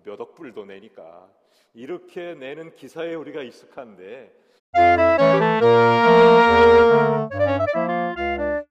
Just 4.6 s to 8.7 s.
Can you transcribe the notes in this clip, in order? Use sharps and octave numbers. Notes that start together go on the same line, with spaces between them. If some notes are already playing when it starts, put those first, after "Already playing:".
F2 F4 F5
E4 E5
E3 A3 C#4 C#5
G4
A3 A4
A#2 A#3 A#4
F3 A3
E2
D3 A3
G2 C#5
D5
C#4 C#5
E5
D5
F3 A#3 E4 E5
F4 F5
C#2 F4 F5
D4 D5